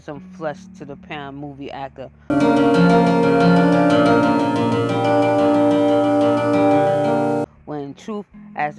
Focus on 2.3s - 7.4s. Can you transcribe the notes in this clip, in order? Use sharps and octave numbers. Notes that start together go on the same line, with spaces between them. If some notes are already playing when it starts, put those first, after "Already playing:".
Already playing: C#3 D4
A#3
C#3
F3
A#3
A#3
C#3
F3
D4
C#3
A#2
A#3
A#2
A#2
A#2
A#2
G3
D4
D4
A#2
G3
G3
A#2
D4
A#2
D4
G3
D3
G3
A#3